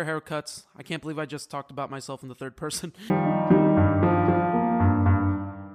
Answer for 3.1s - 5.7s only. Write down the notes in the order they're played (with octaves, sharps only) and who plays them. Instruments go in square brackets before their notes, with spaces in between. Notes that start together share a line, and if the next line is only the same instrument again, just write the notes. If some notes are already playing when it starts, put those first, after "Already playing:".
Already playing: [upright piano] D#3 G3 [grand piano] F3
[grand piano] D#4
[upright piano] D#3 G3 [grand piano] D#4
[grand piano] G2
F3
F3
A#3
G2
G2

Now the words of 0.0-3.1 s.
haircuts. I can't believe I just talked about myself in the third person.